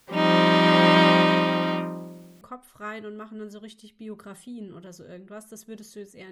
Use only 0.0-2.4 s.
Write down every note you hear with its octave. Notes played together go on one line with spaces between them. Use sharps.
F3 G3 C4 D#4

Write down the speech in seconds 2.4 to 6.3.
Kopf rein und machen dann so richtig Biografien oder so irgendwas. Das würdest du jetzt eher